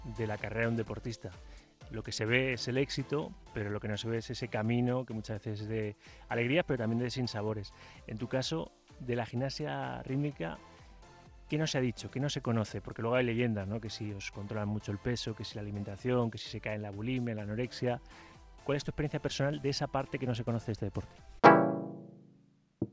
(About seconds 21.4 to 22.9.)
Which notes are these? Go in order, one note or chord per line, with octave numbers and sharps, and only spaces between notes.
A#2 C#3 E3 G3 C#4 E4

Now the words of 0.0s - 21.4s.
de la carrera de un deportista. Lo que se ve es el éxito, pero lo que no se ve es ese camino que muchas veces es de alegrías, pero también de sinsabores. En tu caso, de la gimnasia rítmica, ¿qué no se ha dicho? ¿Qué no se conoce? Porque luego hay leyendas, ¿no? Que si os controlan mucho el peso, que si la alimentación, que si se cae en la bulimia, en la anorexia. ¿Cuál es tu experiencia personal de esa parte que no se conoce de este deporte?